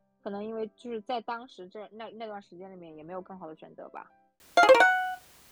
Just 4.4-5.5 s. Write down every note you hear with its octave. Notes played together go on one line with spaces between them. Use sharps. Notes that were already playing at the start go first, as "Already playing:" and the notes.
F5
G#4
C5
A#4
F#5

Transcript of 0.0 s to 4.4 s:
可能因为就是在当时这那那段时间里面也没有更好的选择吧，